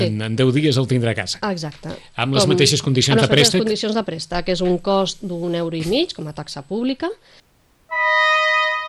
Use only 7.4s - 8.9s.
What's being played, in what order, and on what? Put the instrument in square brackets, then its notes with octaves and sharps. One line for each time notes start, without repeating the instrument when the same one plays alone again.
[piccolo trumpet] D#5 [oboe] B5
[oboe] B5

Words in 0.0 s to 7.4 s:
en, en 10 dies el tindrà a casa. Exacte. Amb les mateixes condicions amb de les mateixes préstec? condicions de préstec, que és un cost d'un euro i mig com a taxa pública